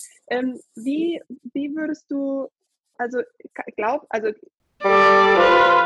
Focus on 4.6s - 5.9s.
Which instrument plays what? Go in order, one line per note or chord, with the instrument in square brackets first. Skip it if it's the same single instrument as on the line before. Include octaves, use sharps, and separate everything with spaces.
[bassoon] G3 [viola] A4 D5
[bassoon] F3 [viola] F4 B4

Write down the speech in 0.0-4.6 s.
Ähm, wie, wie würdest du, also glaub, also